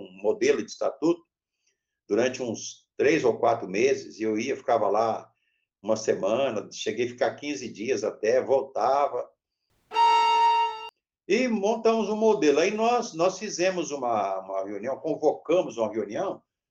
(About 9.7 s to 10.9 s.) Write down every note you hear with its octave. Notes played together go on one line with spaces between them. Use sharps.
A4 A#5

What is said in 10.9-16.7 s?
e montamos um modelo. Aí nós, nós fizemos uma, uma reunião, convocamos uma reunião,